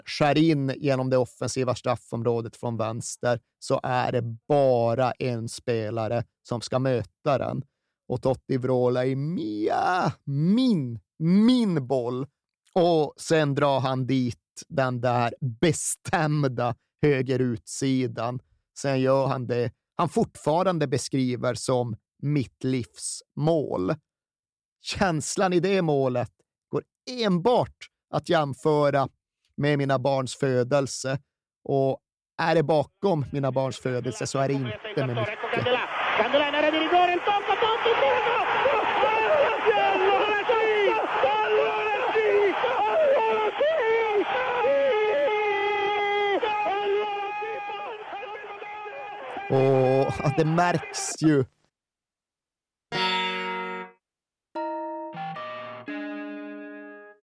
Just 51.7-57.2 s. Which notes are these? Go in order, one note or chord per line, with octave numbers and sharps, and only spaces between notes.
F#3 A#3
E4 D#5 A#5
E3 G5
A#2 B4 D#5 D6
D4 G#4 D#5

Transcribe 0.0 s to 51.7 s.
skär in genom det offensiva straffområdet från vänster så är det bara en spelare som ska möta den. Och Totti vrålar i Mia, min, min boll. Och sen drar han dit den där bestämda högerutsidan. Sen gör han det han fortfarande beskriver som mitt livs mål. Känslan i det målet går enbart att jämföra med mina barns födelse och är det bakom mina barns födelse så är det inte med mycket. Och det märks ju